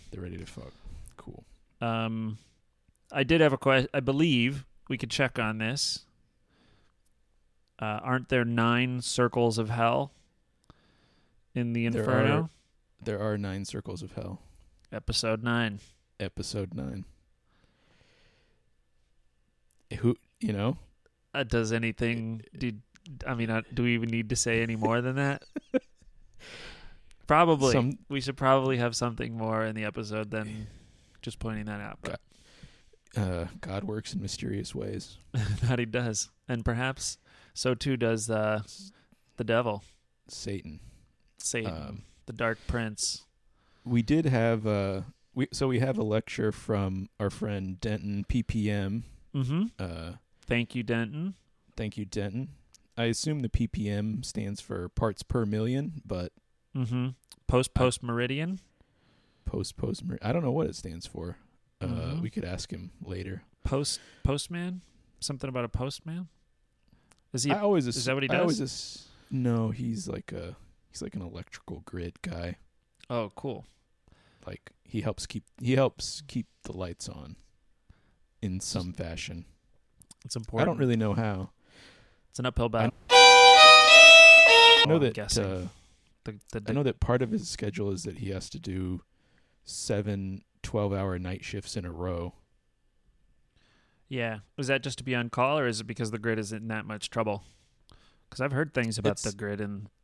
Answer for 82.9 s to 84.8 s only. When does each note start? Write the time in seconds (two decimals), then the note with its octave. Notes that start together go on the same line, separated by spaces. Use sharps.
83.10 B4 G5
83.57 D#5
83.89 E5
84.48 A#4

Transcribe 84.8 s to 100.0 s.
I know I'm that guessing. uh, the, the, I know that part of his schedule is that he has to do seven 12 hour night shifts in a row. Yeah. Was that just to be on call, or is it because the grid is in that much trouble? Because I've heard things about the grid in